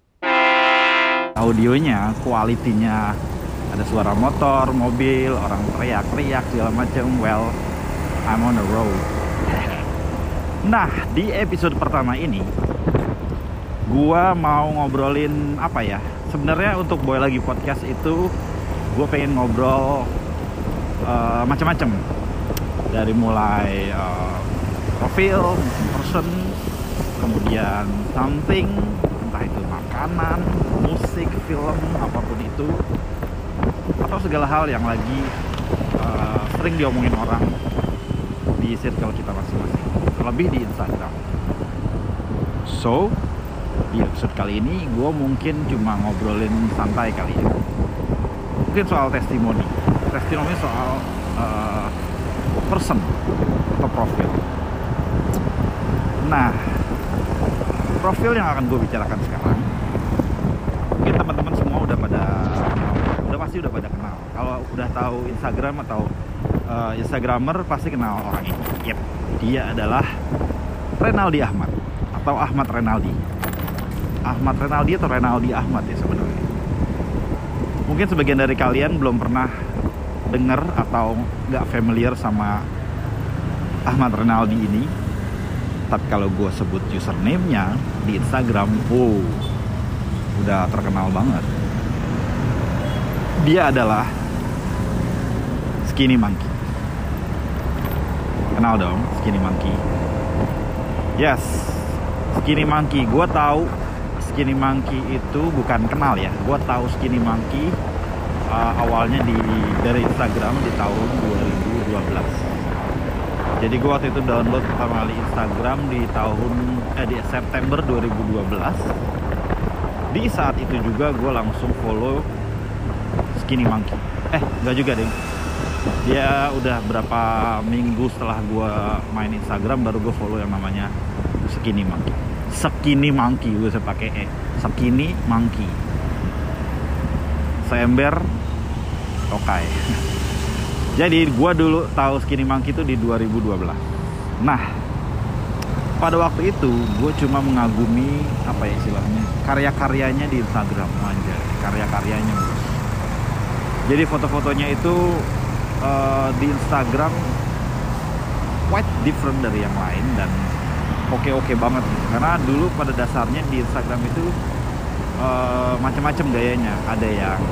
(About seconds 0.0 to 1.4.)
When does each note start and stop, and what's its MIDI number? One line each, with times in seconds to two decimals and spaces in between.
0.25 1.28 48
0.25 1.28 53
0.25 1.28 60
0.25 1.28 64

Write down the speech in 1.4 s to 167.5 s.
audionya, kualitinya ada suara motor, mobil, orang teriak-teriak segala macam. Well, I'm on the road. Nah, di episode pertama ini, gua mau ngobrolin apa ya? Sebenarnya untuk boy lagi podcast itu, gue pengen ngobrol uh, macam-macam dari mulai uh, profil, person, kemudian something entah itu makanan musik film apa pun itu atau segala hal yang lagi uh, sering diomongin orang di circle kita masing-masing terlebih di Instagram. So di episode kali ini gue mungkin cuma ngobrolin santai kali ya. Mungkin soal testimoni. Testimoni soal uh, person atau profil. Nah profil yang akan gue bicarakan sekarang mungkin teman-teman semua udah pada udah pasti udah pada kenal. Kalau udah tahu Instagram atau uh, Instagramer pasti kenal orang ini. Yep, dia adalah Renaldi Ahmad atau Ahmad Renaldi. Ahmad Renaldi atau Renaldi Ahmad ya sebenarnya. Mungkin sebagian dari kalian belum pernah dengar atau nggak familiar sama Ahmad Renaldi ini tapi kalau gue sebut username-nya di Instagram, wow, udah terkenal banget. Dia adalah Skinny Monkey. Kenal dong, Skinny Monkey. Yes, Skinny Monkey. Gue tahu Skinny Monkey itu bukan kenal ya. Gue tahu Skinny Monkey uh, awalnya di dari Instagram di tahun 2012 jadi gue waktu itu download pertama kali Instagram di tahun eh di September 2012 di saat itu juga gue langsung follow Skinny Monkey. Eh nggak juga deh dia udah berapa minggu setelah gue main Instagram baru gue follow yang namanya Skinny Monkey. Skinny Monkey gue saya pakai e. Skinny Monkey. Seember tokai Jadi gue dulu tahu Skinny Monkey itu di 2012. Nah, pada waktu itu gue cuma mengagumi apa ya istilahnya karya-karyanya di Instagram aja, karya-karyanya. Jadi foto-fotonya itu uh, di Instagram quite different dari yang lain dan oke-oke banget karena dulu pada dasarnya di Instagram itu uh, macam-macam gayanya ada yang